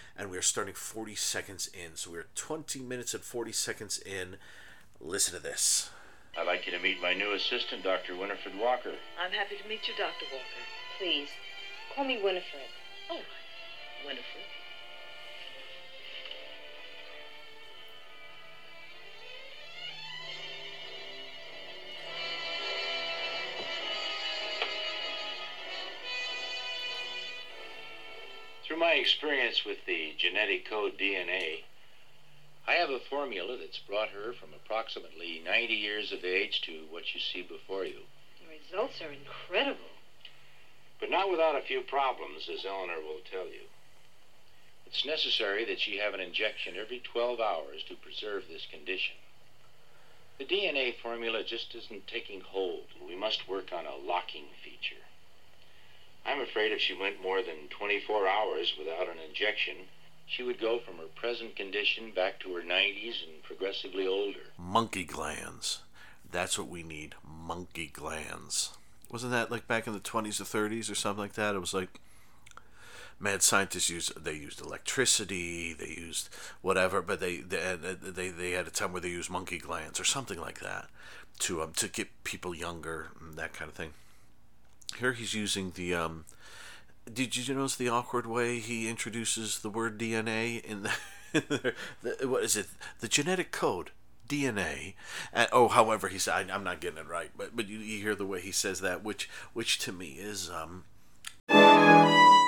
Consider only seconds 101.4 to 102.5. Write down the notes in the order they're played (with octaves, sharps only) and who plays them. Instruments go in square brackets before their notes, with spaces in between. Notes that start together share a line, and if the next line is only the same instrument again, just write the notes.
[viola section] E3 G#3 D4 A5
G#5
B5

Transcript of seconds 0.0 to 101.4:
and we are starting 40 seconds in. So we're 20 minutes and 40 seconds in. Listen to this. I'd like you to meet my new assistant, Dr. Winifred Walker. I'm happy to meet you, Dr. Walker. Please, call me Winifred. All right, Winifred. Through my experience with the genetic code DNA, I have a formula that's brought her from approximately 90 years of age to what you see before you. The results are incredible. But not without a few problems, as Eleanor will tell you. It's necessary that she have an injection every 12 hours to preserve this condition. The DNA formula just isn't taking hold. We must work on a locking feature. I'm afraid if she went more than 24 hours without an injection, she would go from her present condition back to her 90s and progressively older. Monkey glands. That's what we need. Monkey glands. Wasn't that like back in the 20s or 30s or something like that? It was like mad scientists used they used electricity, they used whatever, but they they they, they had a time where they used monkey glands or something like that to um to get people younger and that kind of thing. Here he's using the um. Did you notice the awkward way he introduces the word DNA in the, the what is it? The genetic code. DNA. And, oh, however, he said, I, am not getting it right, but but you, you, hear the way he says that, which which to me is um,